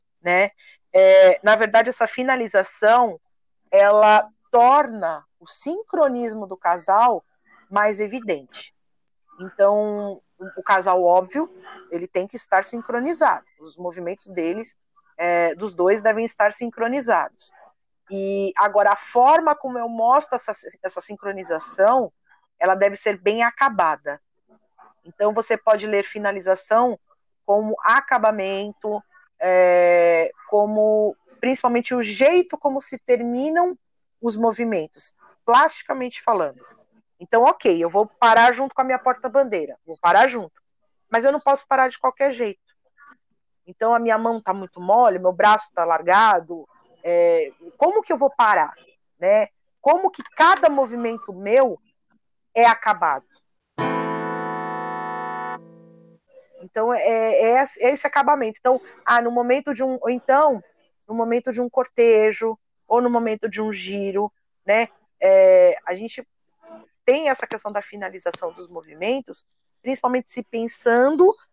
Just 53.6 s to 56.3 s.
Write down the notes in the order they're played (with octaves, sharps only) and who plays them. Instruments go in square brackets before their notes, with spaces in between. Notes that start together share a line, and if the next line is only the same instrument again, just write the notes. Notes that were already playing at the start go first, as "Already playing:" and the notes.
[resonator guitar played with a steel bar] E3 A3 C4 [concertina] B3 F#4 A4